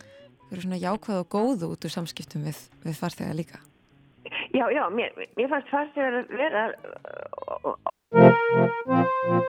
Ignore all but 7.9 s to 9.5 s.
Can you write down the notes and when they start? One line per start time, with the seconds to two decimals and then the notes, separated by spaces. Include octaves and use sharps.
8.14 C3 F3 A3 A#4
8.52 C3 F3 A3
8.88 A#2 F3 C4 C5
9.25 A#2 F3 C4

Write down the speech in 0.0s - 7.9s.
jákvæð og góðu út úr samskiptum við, við farþega líka já, já mér, mér fannst fast þegar að vera uh,